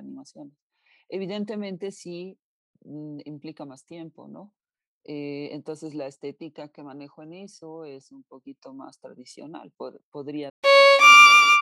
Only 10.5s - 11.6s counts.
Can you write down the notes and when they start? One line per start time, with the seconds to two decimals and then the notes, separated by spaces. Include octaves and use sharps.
10.64 C#5
11.01 D6 F6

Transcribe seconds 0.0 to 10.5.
animaciones. Evidentemente, sí implica más tiempo, ¿no? Eh, entonces la estética que manejo en eso es un poquito más tradicional, podría